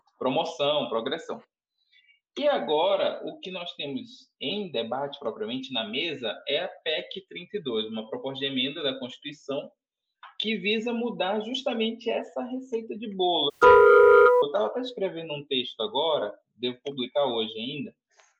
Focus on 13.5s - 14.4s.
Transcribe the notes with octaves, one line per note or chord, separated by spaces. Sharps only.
G#4 A#4 B4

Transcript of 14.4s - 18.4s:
Eu estava até escrevendo um texto agora, devo publicar hoje ainda,